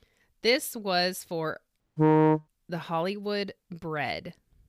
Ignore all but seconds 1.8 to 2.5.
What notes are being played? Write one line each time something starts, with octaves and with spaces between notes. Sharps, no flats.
D#3